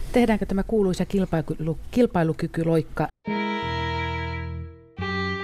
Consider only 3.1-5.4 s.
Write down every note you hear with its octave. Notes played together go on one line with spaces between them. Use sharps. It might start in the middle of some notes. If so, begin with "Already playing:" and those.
G#3 E4 A#4
E1
F#2 G4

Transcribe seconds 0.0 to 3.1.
Tehdäänkö tämä kuuluisa kilpailu- kilpailukykyloikka